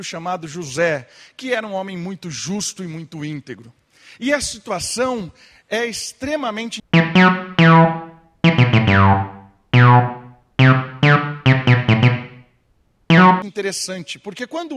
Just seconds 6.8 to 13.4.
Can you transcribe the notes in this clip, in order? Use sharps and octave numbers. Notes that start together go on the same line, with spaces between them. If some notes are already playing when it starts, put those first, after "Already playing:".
E3
F#3
E3
E3
B2
A2
G2
B2
C3
D3
C3
B2
A2
B2
E3
F#3